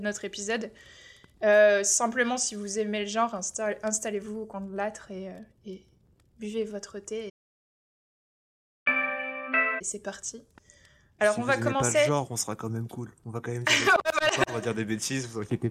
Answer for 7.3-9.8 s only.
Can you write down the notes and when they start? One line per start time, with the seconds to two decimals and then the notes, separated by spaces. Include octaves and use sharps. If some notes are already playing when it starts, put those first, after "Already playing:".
8.87 C4 D5
9.53 A4 C5 E5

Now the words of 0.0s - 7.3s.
notre épisode. Euh, simplement, si vous aimez le genre, insta- installez-vous au coin de l'âtre et, euh, et buvez votre thé